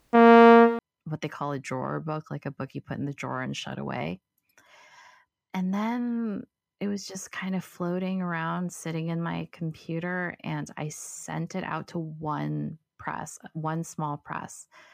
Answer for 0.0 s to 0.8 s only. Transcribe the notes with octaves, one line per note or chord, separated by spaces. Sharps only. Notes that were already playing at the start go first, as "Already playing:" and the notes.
A#3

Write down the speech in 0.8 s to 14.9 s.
what they call a drawer book, like a book you put in the drawer and shut away. And then it was just kind of floating around sitting in my computer and I sent it out to one press, one small press